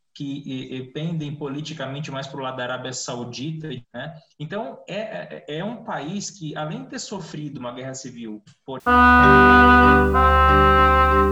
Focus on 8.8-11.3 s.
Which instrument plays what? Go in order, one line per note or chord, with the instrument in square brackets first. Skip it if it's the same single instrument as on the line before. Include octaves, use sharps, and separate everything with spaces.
[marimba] D2 [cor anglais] B3
[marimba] D3 G3 D4 G4
D2
D3 G3 D4 G4
[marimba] D2 [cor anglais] C4
[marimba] D3 G3 D4 G4
D2
D3 G3 D4 G4